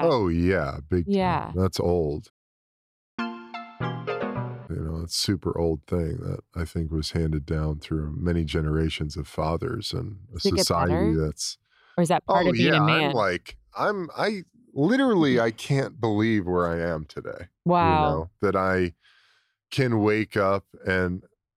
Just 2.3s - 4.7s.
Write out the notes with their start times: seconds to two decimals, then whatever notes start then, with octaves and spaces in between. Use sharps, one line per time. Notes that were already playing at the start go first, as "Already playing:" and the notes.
3.18 A#3 F4 A5 C6 F6
3.54 F5 A5 E6
3.80 B2 E3 A#3 C#4 G4 C6
4.07 G#4 A#4 C5 D5 F5 A5
4.20 G#3 B3 F#4 A#4 B4 C#5
4.35 B2 G3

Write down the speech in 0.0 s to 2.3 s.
Oh yeah, big time. Yeah. That's old.